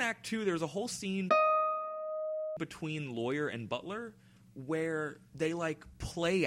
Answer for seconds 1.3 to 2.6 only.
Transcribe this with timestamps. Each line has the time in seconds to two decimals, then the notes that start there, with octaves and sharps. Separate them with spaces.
1.31 D#5